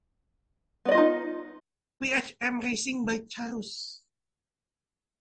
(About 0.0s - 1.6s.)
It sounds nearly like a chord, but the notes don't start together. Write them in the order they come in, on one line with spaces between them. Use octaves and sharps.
B3 D5 D#5 F4 D#4